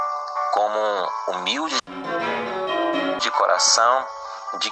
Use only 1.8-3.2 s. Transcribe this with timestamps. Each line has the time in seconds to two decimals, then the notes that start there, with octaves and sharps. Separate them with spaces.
1.87 F2
2.04 E3 A3
2.20 A2 G#3 B3
2.45 F#3
2.67 G#2 E4 D#5
2.93 F2 C#4 D#5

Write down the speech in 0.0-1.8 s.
como humilde